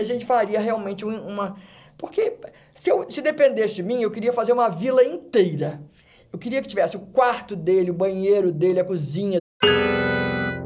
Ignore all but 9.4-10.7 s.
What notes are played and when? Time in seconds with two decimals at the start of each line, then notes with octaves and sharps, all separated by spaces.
9.63 C2 F2 G3 B3 G#4 A4 B4 G#6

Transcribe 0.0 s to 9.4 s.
gente faria realmente uma. Porque se, eu, se dependesse de mim, eu queria fazer uma vila inteira. Eu queria que tivesse o quarto dele, o banheiro dele, a cozinha